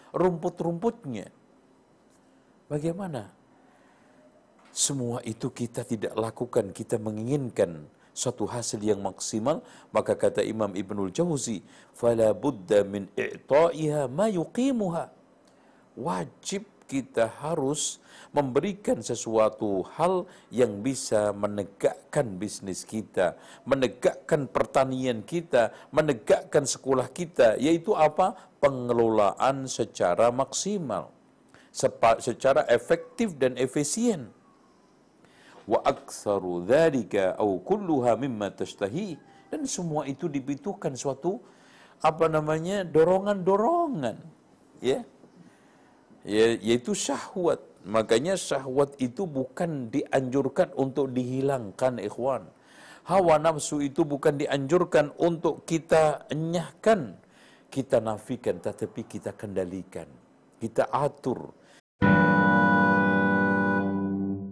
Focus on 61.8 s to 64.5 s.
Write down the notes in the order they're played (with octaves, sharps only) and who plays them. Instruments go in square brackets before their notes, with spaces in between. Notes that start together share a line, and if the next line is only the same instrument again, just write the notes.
[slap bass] G2 E3 F#3 [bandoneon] A#2 B4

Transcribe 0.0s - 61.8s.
Rumput-rumputnya. Bagaimana? Semua itu kita tidak lakukan, kita menginginkan satu hasil yang maksimal, maka kata Imam Ibnul Jauzi, "Fala budda min i'ta'iha ma yuqimuha." Wajib kita harus memberikan sesuatu hal yang bisa menegakkan bisnis kita, menegakkan pertanian kita, menegakkan sekolah kita, yaitu apa? Pengelolaan secara maksimal, secara efektif dan efisien. Wa aktsaru dzalika au kulluha mimma tashtahi. Dan semua itu dibutuhkan suatu apa namanya dorongan-dorongan ya yaitu syahwat makanya syahwat itu bukan dianjurkan untuk dihilangkan ikhwan hawa nafsu itu bukan dianjurkan untuk kita enyahkan kita nafikan tetapi kita kendalikan kita atur